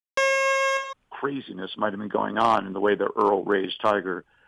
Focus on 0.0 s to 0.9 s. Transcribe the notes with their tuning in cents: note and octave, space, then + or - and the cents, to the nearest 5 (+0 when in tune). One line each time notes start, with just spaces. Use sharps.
C#5 -45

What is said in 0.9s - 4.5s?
craziness might have been going on in the way that Earl raised Tiger,